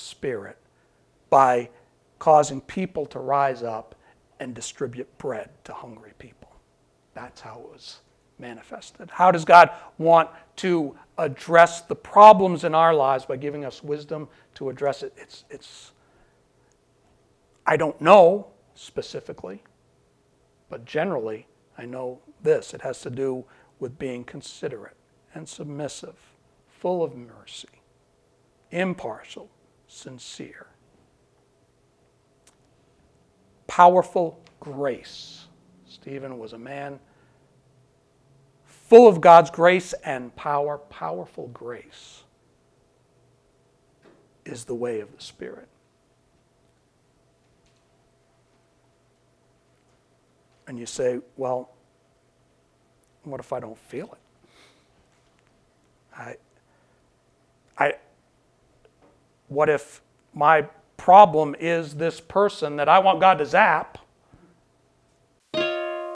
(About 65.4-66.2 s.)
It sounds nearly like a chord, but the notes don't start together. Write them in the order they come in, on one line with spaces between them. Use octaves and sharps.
D#5 F4 C#5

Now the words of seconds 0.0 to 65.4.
Spirit by causing people to rise up and distribute bread to hungry people. That's how it was manifested. How does God want to address the problems in our lives by giving us wisdom to address it? It's, it's I don't know specifically, but generally, I know this. It has to do with being considerate and submissive, full of mercy impartial, sincere. Powerful grace. Stephen was a man full of God's grace and power. Powerful grace is the way of the Spirit. And you say, well, what if I don't feel it? I, I, what if my problem is this person that I want God to zap?